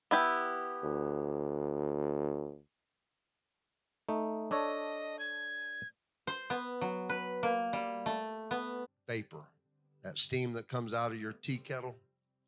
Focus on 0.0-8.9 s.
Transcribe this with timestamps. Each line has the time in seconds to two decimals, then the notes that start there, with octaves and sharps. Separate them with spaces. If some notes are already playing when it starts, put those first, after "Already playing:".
0.11 B3 E4 G4
0.83 D2
4.09 A3 D#4
4.51 D4 A4 C#5 D#5
5.19 G#6
6.27 C5
6.50 B3
6.81 F#3
7.09 B4
7.43 A#3
7.73 G3
8.06 A3
8.51 B3